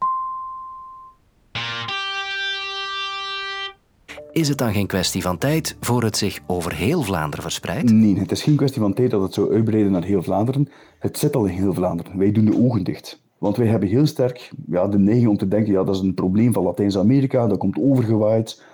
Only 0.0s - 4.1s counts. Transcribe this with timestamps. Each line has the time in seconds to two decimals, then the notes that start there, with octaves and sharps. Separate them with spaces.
0.02 C6
1.56 A#2
1.89 G4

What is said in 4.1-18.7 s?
is het dan geen kwestie van tijd voor het zich over heel Vlaanderen verspreidt? Nee, het is geen kwestie van tijd dat het zou uitbreiden naar heel Vlaanderen. Het zit al in heel Vlaanderen. Wij doen de ogen dicht. Want wij hebben heel sterk ja, de neiging om te denken, ja, dat is een probleem van Latijns-Amerika, dat komt overgewaaid.